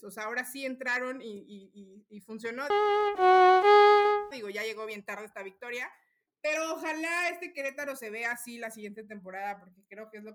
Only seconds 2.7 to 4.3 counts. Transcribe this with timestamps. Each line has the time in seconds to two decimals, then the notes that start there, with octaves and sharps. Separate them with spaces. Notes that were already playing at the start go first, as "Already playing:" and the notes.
Already playing: G#4
3.18 F#4
3.65 G#4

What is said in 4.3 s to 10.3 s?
Digo, ya llegó bien tarde esta victoria. Pero ojalá este Querétaro se vea así la siguiente temporada porque creo que es lo